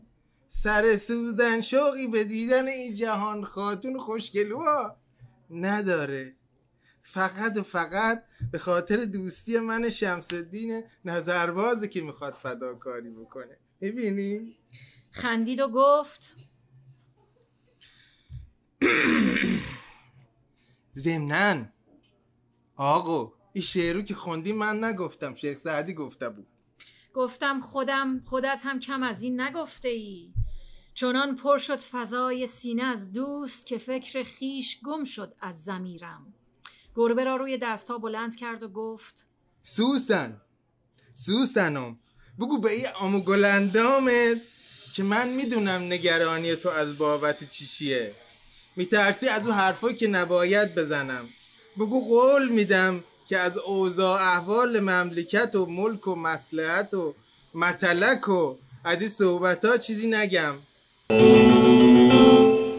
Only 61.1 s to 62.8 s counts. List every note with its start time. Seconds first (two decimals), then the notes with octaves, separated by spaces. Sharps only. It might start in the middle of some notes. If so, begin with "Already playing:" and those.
Already playing: A2
61.19 B2 A3
61.30 B3
61.34 B2 A3
61.49 B2 A3
61.64 B2
61.80 B2 B3
61.95 B2
62.10 B2 A3 C4